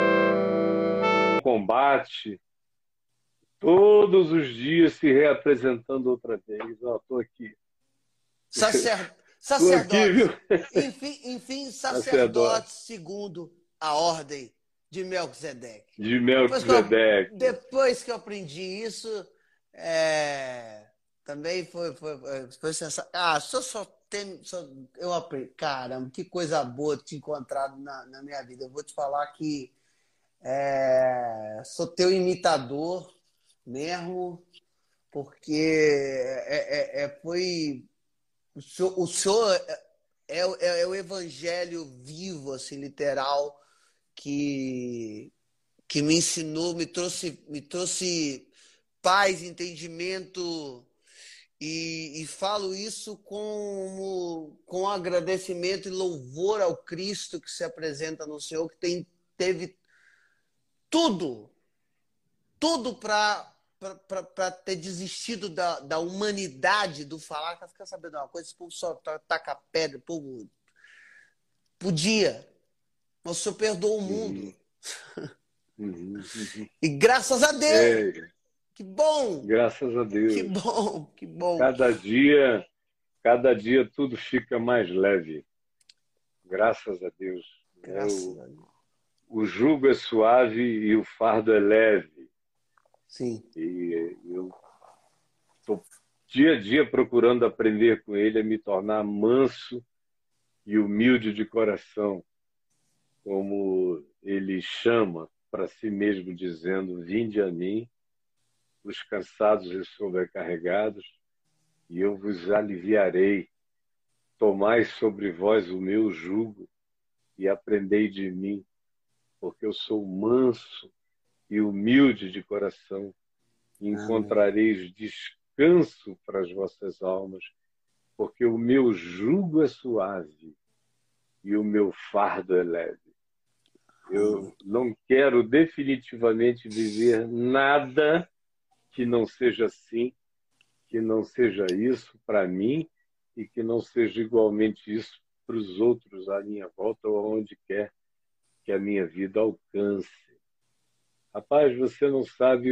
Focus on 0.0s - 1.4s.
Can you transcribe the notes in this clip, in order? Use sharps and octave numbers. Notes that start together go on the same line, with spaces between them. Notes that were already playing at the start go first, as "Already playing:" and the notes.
Already playing: A2 E3 G3 C5
A4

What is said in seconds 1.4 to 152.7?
combate, todos os dias se reapresentando outra vez. Ó, tô aqui. Sacer... Sacerdote. enfim, enfim, sacerdote, sacerdote segundo a ordem de Melquisedeque. De Melquisedeque. Depois, depois que eu aprendi isso, é, também foi, foi, foi sensacional. Ah, só, só tem. Só, eu aprendi. Caramba, que coisa boa te encontrado na, na minha vida. Eu vou te falar que é, sou teu imitador mesmo, porque é, é, é foi o senhor, o senhor é, é, é, o evangelho vivo, assim, literal, que, que me ensinou, me trouxe, me trouxe paz, entendimento. E, e falo isso com, com agradecimento e louvor ao Cristo que se apresenta no Senhor, que tem, teve tudo, tudo para ter desistido da, da humanidade, do falar, quer saber de uma coisa? Esse povo só taca pedra, povo podia. Mas o senhor perdoou o mundo. Uhum. Uhum. e graças a Deus! É. Que bom! Graças a Deus. Que bom, que bom. Cada dia, cada dia tudo fica mais leve. Graças a Deus. Graças o, a Deus. O jugo é suave e o fardo é leve. Sim. E eu estou dia a dia procurando aprender com ele a me tornar manso e humilde de coração, como ele chama para si mesmo, dizendo: Vinde a mim, os cansados e sobrecarregados, e eu vos aliviarei. Tomai sobre vós o meu jugo e aprendei de mim, porque eu sou manso e humilde de coração, e encontrareis descanso para as vossas almas, porque o meu jugo é suave e o meu fardo é leve. Eu não quero definitivamente viver nada que não seja assim, que não seja isso para mim e que não seja igualmente isso para os outros à minha volta ou aonde quer que a minha vida alcance. Rapaz, você não sabe